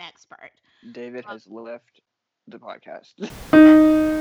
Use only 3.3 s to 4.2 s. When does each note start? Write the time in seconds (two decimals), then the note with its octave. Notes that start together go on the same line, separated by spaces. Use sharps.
3.53 D#4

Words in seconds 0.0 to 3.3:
expert. David um, has left the podcast.